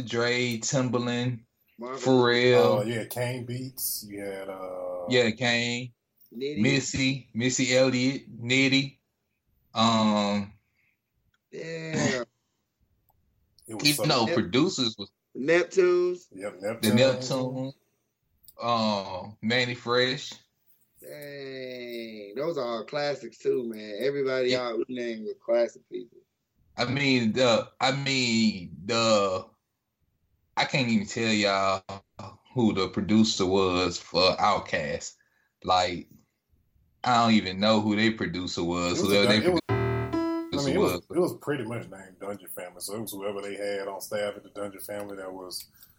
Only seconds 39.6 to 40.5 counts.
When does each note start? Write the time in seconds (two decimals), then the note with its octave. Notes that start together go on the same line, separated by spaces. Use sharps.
39.69 D#1
40.13 E4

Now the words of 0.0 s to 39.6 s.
Dre, Timbaland, Marvin, Pharrell, Uh, yeah, Kane Beats. You had uh yeah, Kane, Nitti. Missy, Missy Elliott, Nitti. Um, yeah. it was even so, though producers was Neptunes. Yep, the Neptune. Neptune, um, Mannie Fresh. Dang. Those are all classics too, man. Everybody Yeah. y'all named were classic people. I mean the I mean the I can't even tell y'all who the producer was for Outkast. Like I don't even know who their producer It was, was, whoever a, their it, was,